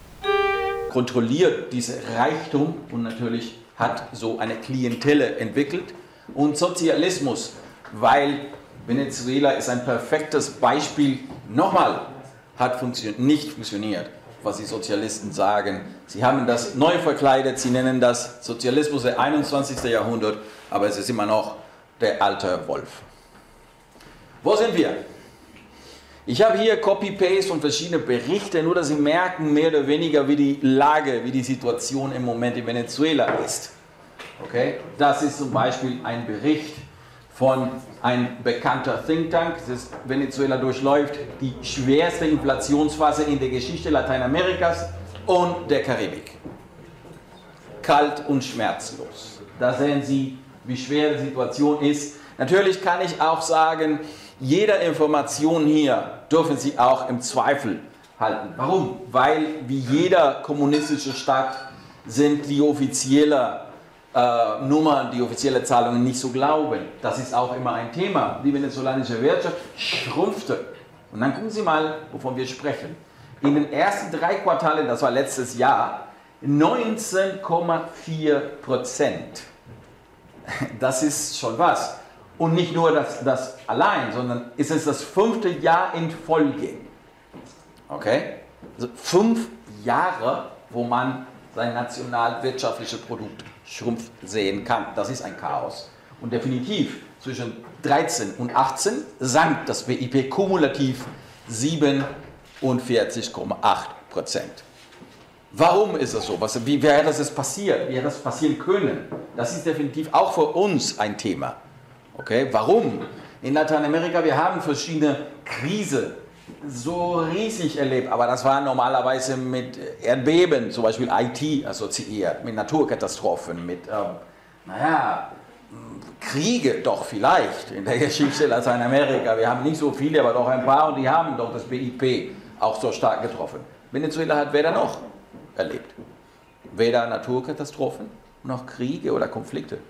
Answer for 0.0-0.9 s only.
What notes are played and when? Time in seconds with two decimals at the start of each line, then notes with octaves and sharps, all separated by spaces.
0.24 G4 G#4
0.54 A#4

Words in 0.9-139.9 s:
kontrolliert diese Reichtum und natürlich hat so eine Klientelle entwickelt. Und Sozialismus, weil Venezuela ist ein perfektes Beispiel, nochmal, hat funktio nicht funktioniert, was die Sozialisten sagen. Sie haben das neu verkleidet, sie nennen das Sozialismus des 21. Jahrhundert, aber es ist immer noch der alte Wolf. Wo sind wir? Ich habe hier Copy-Paste von verschiedenen Berichten, nur dass Sie merken, mehr oder weniger, wie die Lage, wie die Situation im Moment in Venezuela ist. Okay? Das ist zum Beispiel ein Bericht von einem bekannter Think Tank, das Venezuela durchläuft die schwerste Inflationsphase in der Geschichte Lateinamerikas und der Karibik. Kalt und schmerzlos. Da sehen Sie, wie schwer die Situation ist. Natürlich kann ich auch sagen, jede Information hier dürfen Sie auch im Zweifel halten. Warum? Weil wie jeder kommunistische Staat sind die offizielle äh, Nummern, die offizielle Zahlungen nicht so glauben. Das ist auch immer ein Thema. Die venezolanische Wirtschaft schrumpfte. Und dann gucken Sie mal, wovon wir sprechen. in den ersten drei Quartalen, das war letztes Jahr, 19,4 Prozent. Das ist schon was. Und nicht nur das, das allein, sondern es ist das fünfte Jahr in Folge. Okay? Also fünf Jahre, wo man sein nationalwirtschaftliches Produkt schrumpft sehen kann. Das ist ein Chaos. Und definitiv zwischen 13 und 18 sank das BIP kumulativ 47,8 Prozent. Warum ist das so? Was, wie wäre das passiert? Wie hätte das passieren können? Das ist definitiv auch für uns ein Thema. Okay, warum? In Lateinamerika, wir haben verschiedene Krisen so riesig erlebt, aber das war normalerweise mit Erdbeben, zum Beispiel IT assoziiert, mit Naturkatastrophen, mit, ähm, naja, Kriege doch vielleicht in der Geschichte Lateinamerika. Wir haben nicht so viele, aber doch ein paar und die haben doch das BIP auch so stark getroffen. Venezuela hat weder noch erlebt. Weder Naturkatastrophen noch Kriege oder Konflikte.